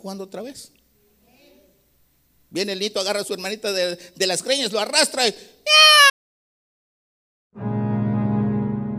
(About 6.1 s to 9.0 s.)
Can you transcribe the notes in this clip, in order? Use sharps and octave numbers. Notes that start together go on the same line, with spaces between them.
G#1 D#2 A#2 C#3 G#3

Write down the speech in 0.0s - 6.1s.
jugando otra vez? Viene el niño, agarra a su hermanita de, las greñas, lo arrastra y,